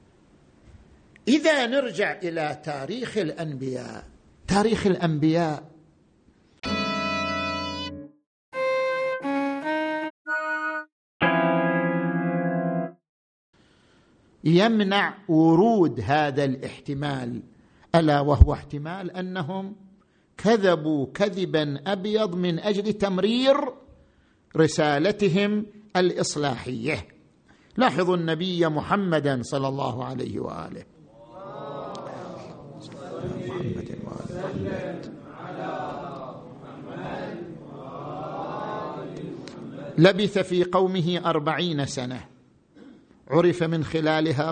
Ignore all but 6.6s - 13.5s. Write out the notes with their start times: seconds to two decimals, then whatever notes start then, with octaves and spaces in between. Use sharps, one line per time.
6.65 F2 D3 G3 G#3 C#4 B4 E5
8.55 C5
9.23 C#4
9.64 D#4
10.27 D#4 F#6
11.22 E3 F3 C4 C#4 E4